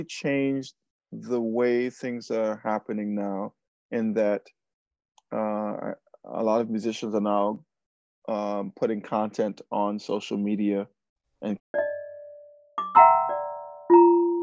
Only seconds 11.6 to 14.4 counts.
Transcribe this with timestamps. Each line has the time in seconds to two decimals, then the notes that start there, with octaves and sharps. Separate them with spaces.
11.74 D5 D#5
12.78 D6
12.95 E5 F#5 G5 A#5 C6 E6
13.29 D5
13.90 F4 A#5